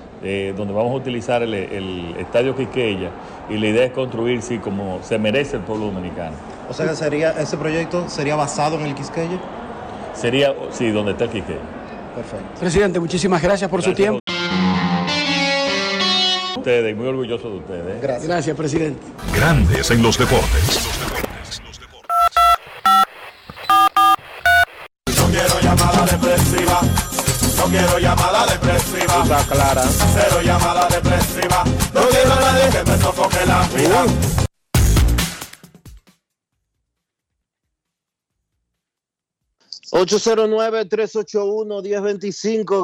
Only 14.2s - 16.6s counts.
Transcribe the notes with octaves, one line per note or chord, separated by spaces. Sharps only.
F3
F#2
F2
D4
C#4
G3
F#4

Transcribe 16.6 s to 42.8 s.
A ustedes, muy orgulloso de ustedes. Gracias. gracias, presidente. Grandes en los deportes. Quiero llamada depresiva. Está clara. Cero llamada depresiva. No quiero a nadie que me sofoque la vida. Uh. ...809-381-1025...